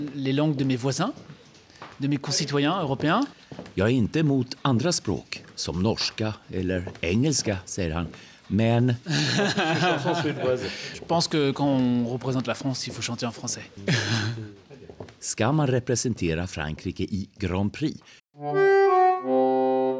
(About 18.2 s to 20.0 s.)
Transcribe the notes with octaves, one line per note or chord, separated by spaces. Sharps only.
D3
G4
F#4
C3